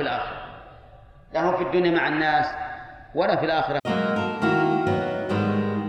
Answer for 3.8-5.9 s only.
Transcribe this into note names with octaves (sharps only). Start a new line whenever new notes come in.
F#3 G#3 A#3 F#4 A#4 D#5
A4 A#4
D#3 A#3 E4 F#4
F#3 B3 D#4
G#2 D#3 G3 G#3 B3